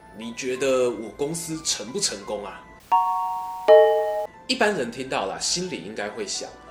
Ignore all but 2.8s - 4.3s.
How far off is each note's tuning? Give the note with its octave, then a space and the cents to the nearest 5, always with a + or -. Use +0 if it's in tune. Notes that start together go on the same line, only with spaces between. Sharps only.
F#5 +0 A#5 +0 C#6 +5
A4 +10 D#5 +0 G#5 +0